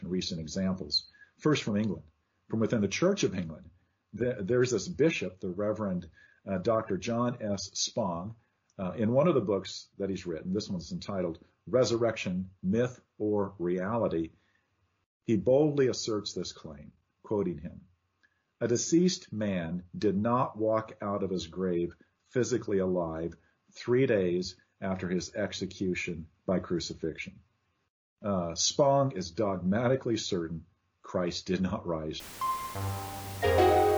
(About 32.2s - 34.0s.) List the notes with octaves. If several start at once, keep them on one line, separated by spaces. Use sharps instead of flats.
C6
G2
F2 G#4 A#4 C5 F5 A#6
E4 F#4 G#4 D#5 F#5 G5